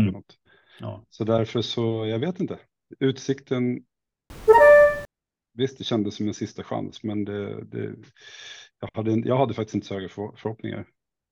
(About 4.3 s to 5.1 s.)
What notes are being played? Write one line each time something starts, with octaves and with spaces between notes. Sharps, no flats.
A4
A#5
D5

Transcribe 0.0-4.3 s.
mm. något. Ja. Så därför så, jag vet inte. Utsikten,